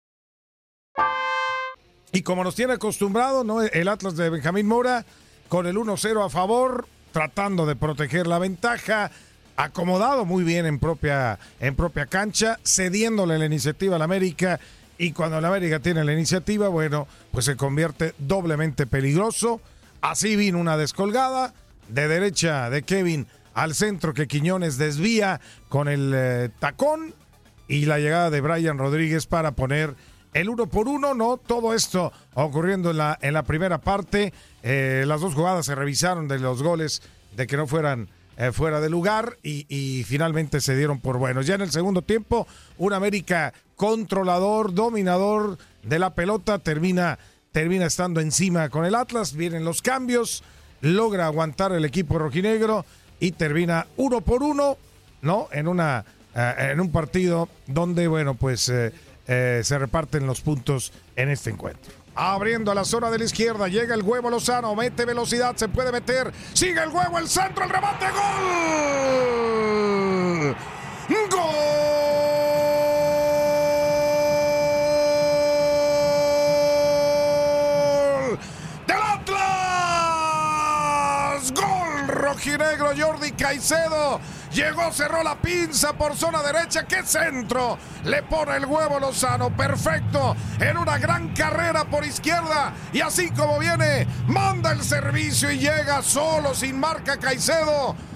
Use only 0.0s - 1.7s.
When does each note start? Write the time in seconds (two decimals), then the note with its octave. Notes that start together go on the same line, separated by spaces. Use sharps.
0.98 C5 A5 D6 G6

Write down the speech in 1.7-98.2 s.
Y como nos tiene acostumbrado, ¿no? El Atlas de Benjamín Mora con el 1-0 a favor, tratando de proteger la ventaja, acomodado muy bien en propia, en propia cancha, cediéndole la iniciativa al América. Y cuando el América tiene la iniciativa, bueno, pues se convierte doblemente peligroso. Así vino una descolgada de derecha de Kevin al centro que Quiñones desvía con el eh, tacón y la llegada de Brian Rodríguez para poner el uno por uno, ¿no? Todo esto ocurriendo en la, en la primera parte. Eh, las dos jugadas se revisaron de los goles de que no fueran eh, fuera de lugar y, y finalmente se dieron por buenos. Ya en el segundo tiempo, un América controlador, dominador de la pelota, termina, termina estando encima con el Atlas, vienen los cambios, logra aguantar el equipo rojinegro y termina uno por uno, ¿no? En una eh, en un partido donde, bueno, pues eh, eh, se reparten los puntos en este encuentro. Abriendo a la zona de la izquierda, llega el huevo Lozano, mete velocidad, se puede meter, sigue el huevo, el centro, el remate, gol. ¡Gol! Rojinegro Jordi Caicedo. Llegó, cerró la pinza por zona derecha. ¡Qué centro! Le pone el huevo Lozano. Perfecto. En una gran carrera por izquierda. Y así como viene, manda el servicio y llega solo, sin marca Caicedo.